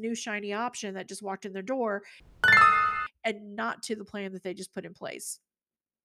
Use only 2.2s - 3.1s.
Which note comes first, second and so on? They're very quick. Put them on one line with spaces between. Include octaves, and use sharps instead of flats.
F#6 A6 C7 E6 D#6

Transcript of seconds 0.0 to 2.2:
new shiny option that just walked in their door